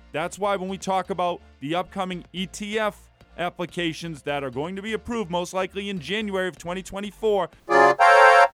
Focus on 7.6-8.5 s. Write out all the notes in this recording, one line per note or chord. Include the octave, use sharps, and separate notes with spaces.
C#3 F#3 F4 G#4 D5
A4 C5 C#5 F5 G5 A#5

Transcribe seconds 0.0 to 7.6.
That's why when we talk about the upcoming ETF applications that are going to be approved most likely in January of 2024,